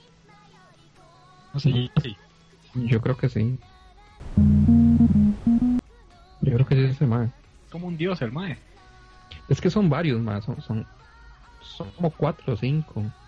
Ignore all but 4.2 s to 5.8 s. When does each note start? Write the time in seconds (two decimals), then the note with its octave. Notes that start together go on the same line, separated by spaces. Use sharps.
4.37 F2 D3 G#3
4.68 A#3
5.00 A#3
5.09 G3
5.15 G#3
5.46 A#3
5.61 B3